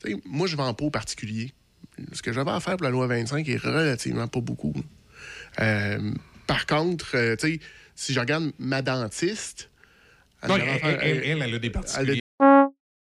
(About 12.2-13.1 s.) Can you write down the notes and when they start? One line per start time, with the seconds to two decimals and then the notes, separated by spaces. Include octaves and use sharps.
12.40 C#4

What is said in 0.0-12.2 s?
moi, je vends pas aux particuliers. Ce que j'avais à faire pour la loi 25 est relativement pas beaucoup. Euh, par contre, euh, si je regarde ma dentiste, elle Non, avait elle, affaire- elle, elle, elle a des elle a particuliers.